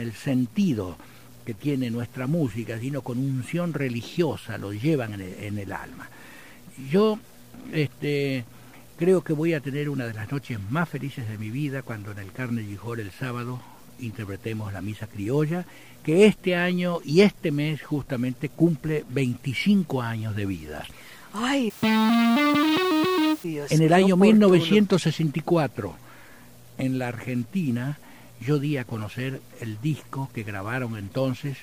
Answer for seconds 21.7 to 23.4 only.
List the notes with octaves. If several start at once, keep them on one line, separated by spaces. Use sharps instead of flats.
A3
A#3
D4
D4
D#4
F#4
D#4
F#4
D#4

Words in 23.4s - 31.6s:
Dios, en el año 1964, en la Argentina, yo di a conocer el disco que grabaron entonces